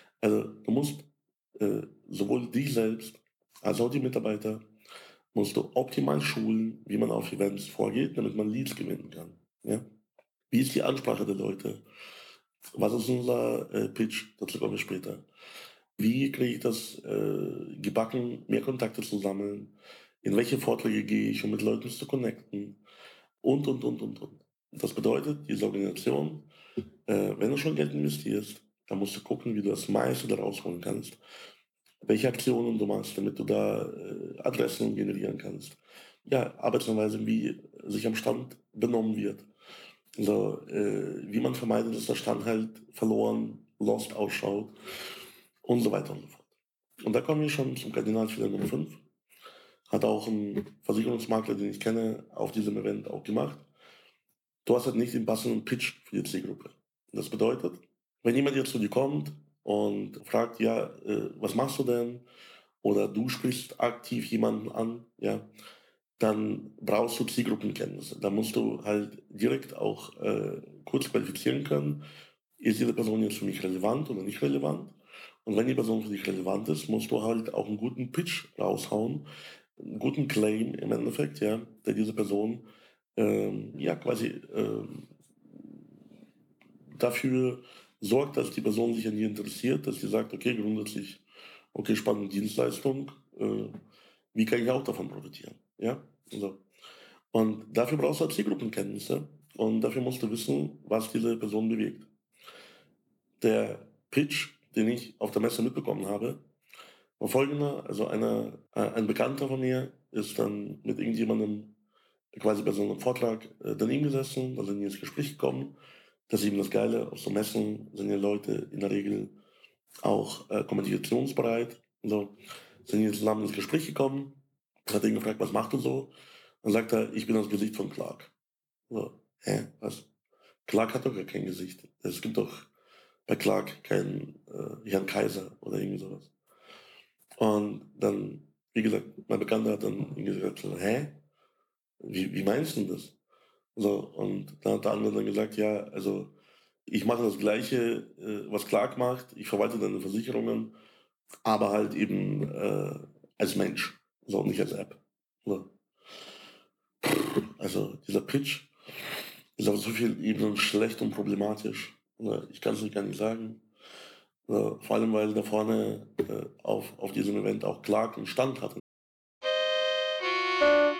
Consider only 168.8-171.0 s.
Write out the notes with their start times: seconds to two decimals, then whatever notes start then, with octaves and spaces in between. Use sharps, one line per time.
169.42 C5 D#5
170.21 F4 F#4
170.61 D4